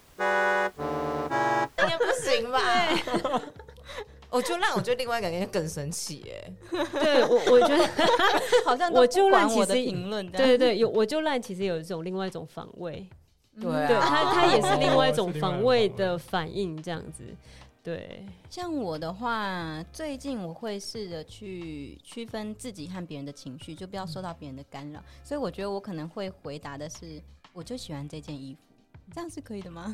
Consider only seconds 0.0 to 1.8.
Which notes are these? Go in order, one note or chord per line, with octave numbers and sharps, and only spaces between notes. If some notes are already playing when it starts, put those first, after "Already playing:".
G3 F#4 G#4 B4
D#2 D3
A#2 C#3 C#4 E4